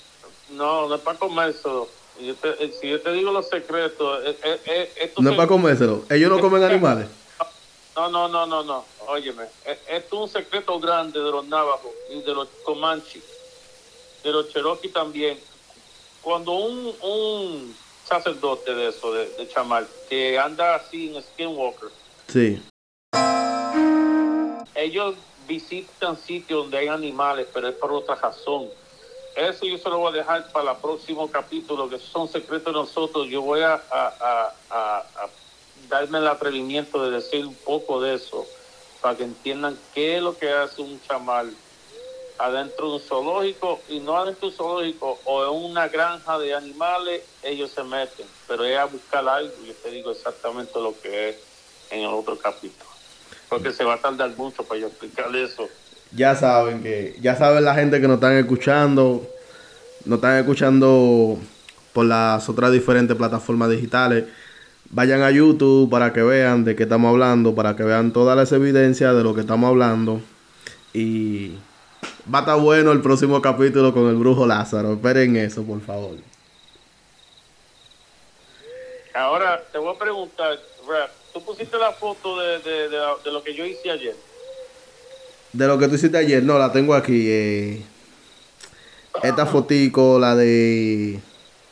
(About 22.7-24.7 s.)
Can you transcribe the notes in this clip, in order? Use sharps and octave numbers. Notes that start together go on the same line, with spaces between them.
A#2 C4 E5
D#4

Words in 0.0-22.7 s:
No, no es para Eh, si yo te digo los secretos, eh, eh, no es para comérselo. Ellos no comen animales. No, no, no, no, no. Óyeme, esto es un secreto grande de los navajos y de los comanches, de los cherokee también. Cuando un, un sacerdote de eso, de, de chamal, que anda así en skinwalker, sí.